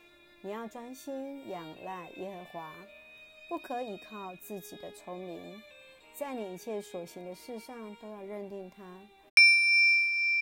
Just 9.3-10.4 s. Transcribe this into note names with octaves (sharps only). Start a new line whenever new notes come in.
D7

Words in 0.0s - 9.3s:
你要专心仰赖耶和华，不可倚靠自己的聪明，在你一切所行的事上都要认定他，